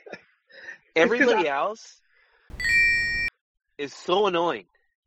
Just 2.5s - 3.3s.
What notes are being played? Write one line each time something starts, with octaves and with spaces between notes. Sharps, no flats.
A#6 B6 D7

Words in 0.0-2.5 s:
Everybody else